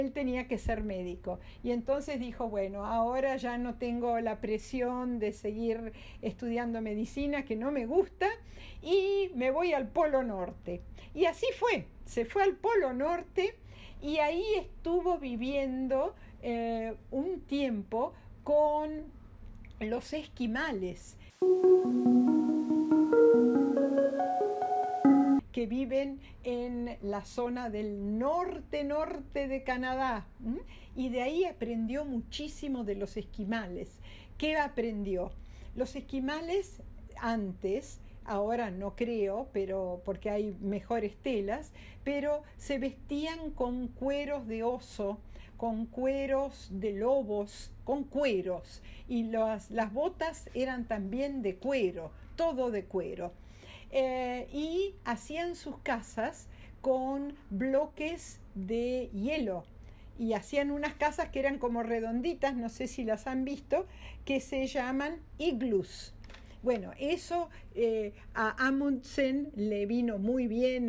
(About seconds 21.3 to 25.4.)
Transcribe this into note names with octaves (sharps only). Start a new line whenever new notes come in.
F#4
F#4
B3
B3
D#4
D#4
D#4
D#4
A#4
B3
C#4
C#5
C#5
F#5
G#4
F#5
F#5
C#4